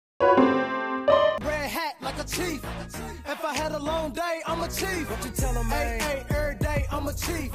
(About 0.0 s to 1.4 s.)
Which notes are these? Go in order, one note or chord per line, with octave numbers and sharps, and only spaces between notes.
F4 F#4 B4 C#5
A3 C4 G4 C5
D5 D#5 C6